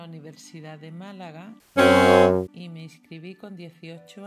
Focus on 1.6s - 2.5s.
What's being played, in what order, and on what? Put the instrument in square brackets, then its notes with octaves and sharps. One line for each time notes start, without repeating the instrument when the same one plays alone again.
[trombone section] F#2 [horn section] C4 C#4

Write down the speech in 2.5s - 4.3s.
y me inscribí con 18